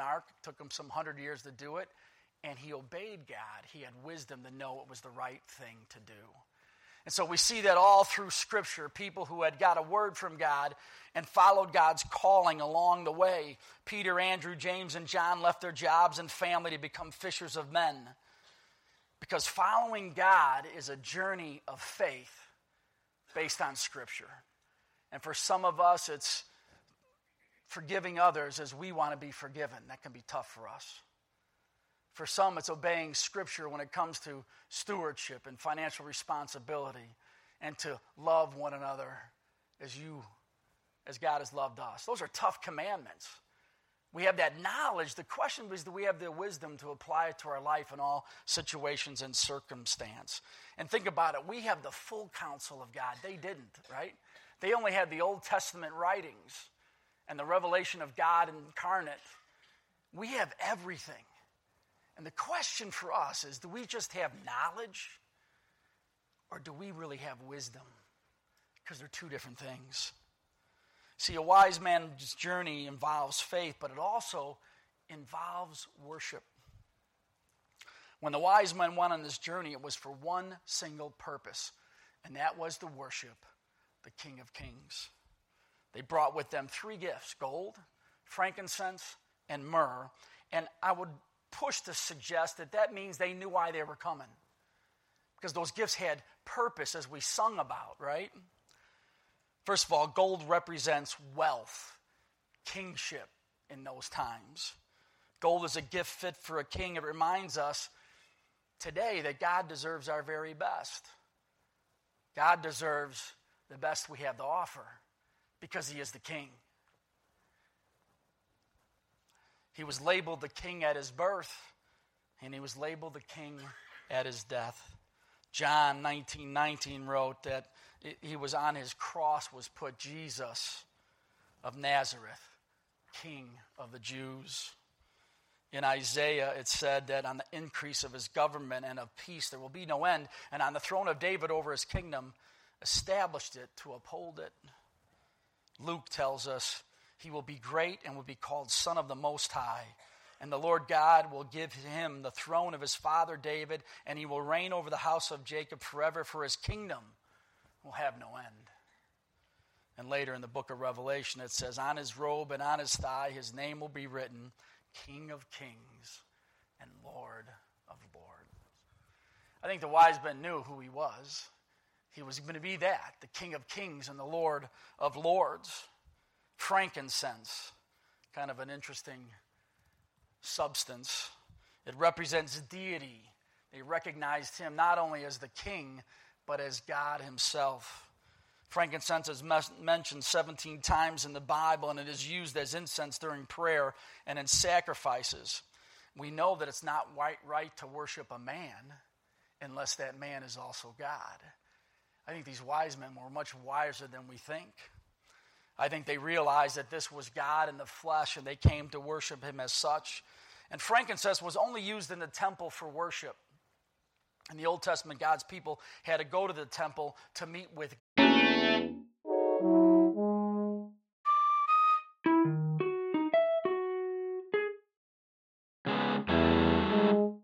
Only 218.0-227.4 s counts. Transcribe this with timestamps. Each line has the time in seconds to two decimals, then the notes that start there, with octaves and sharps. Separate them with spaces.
218.18 E2 A3 A#3 C#4 D4 F#4 A#5
219.26 D#4 F#4 G#4 A4 C#5
219.61 F#3 E4
220.15 G#3
221.26 D6
221.67 D#6
222.26 E4
222.45 D#3
222.80 F#4
223.14 D#4
223.34 E5
223.65 F#4
224.54 G#4
225.86 C#3 G#3 B3
226.29 E2 G3 A3 E4
226.90 G#3